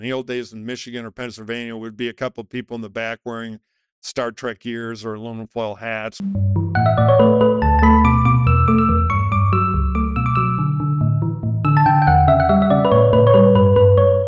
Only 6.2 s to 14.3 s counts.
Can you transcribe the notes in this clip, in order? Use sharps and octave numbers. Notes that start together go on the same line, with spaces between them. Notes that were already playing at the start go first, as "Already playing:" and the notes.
Already playing: G3
G2
E3
A2 F#5
E5
A2 D5
C#5
A3 B4
A3 B4
D2 A5
A5
A3 B5
B2 D6
B2 D6
E2 E6
A3 D6
E6
E2
G2 C#6
G2 D6
F#3 E6
C#2
A3 D6
B2 E6
D6
F#3 E6
D3
D3
A2
E3
A2
D3 E6
A5
D3 G5
G5
E2 F#5
C#3 E5
F#5
G3 E5
E5
C#3 D5
B4
A2 C#5
A2 B4
C#5
G3 B4
G2 B4
G2 B4
G2 C#5